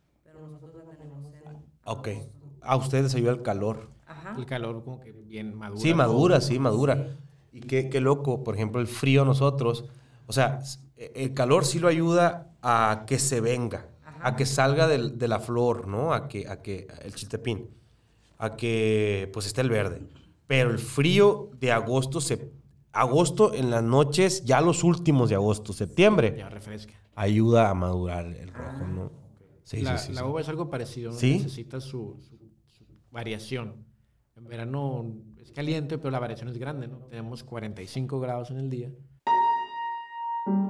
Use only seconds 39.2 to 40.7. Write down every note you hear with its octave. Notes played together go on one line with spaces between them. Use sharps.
A#5
G3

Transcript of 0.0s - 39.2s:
Pero nosotros la tenemos en. Ok. agosto. A ustedes les ayuda el calor. Ajá. El calor como que bien maduro. Sí, madura, sí, madura. Y qué, qué loco, por ejemplo, el frío a nosotros. O sea, s- el calor sí lo ayuda a que se venga, Ajá. a que salga del- de la flor, ¿no? A que, a que, el chiltepín, a que pues esté el verde. Pero el frío de agosto, se, agosto en las noches, ya los últimos de agosto, septiembre, Ya refresca. ayuda a madurar el rojo, ¿no? Sí, la sí, sí. la uva es algo parecido. ¿no? ¿Sí? Necesita su, su- su variación. En verano es caliente, pero la variación es grande, ¿no? Tenemos 45 grados en el día